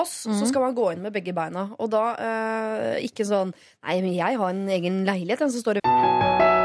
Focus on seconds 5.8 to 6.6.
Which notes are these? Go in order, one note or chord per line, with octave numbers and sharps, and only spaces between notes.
B2 A5
F#3 G#5
B1 G#5
F#3 E5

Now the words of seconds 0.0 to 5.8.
oss, så skal man gå inn med begge beina. Og da eh, ikke sånn Nei, men jeg har en egen leilighet den som står